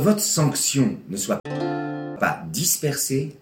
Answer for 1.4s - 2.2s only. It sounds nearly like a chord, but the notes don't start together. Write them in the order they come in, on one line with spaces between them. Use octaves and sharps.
D3 C4 D4 F4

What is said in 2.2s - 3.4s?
pas dispersé,